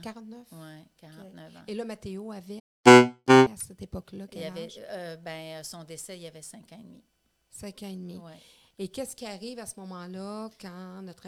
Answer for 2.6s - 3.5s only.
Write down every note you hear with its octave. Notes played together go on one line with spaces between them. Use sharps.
B2
C3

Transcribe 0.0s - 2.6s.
49? Oui, 49 ans. Et là, Mathéo avait